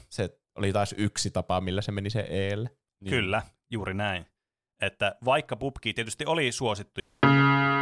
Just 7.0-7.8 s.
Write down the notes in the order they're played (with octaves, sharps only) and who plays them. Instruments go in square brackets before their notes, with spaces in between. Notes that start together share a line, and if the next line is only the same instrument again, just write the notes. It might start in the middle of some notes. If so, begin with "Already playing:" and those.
[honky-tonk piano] C#3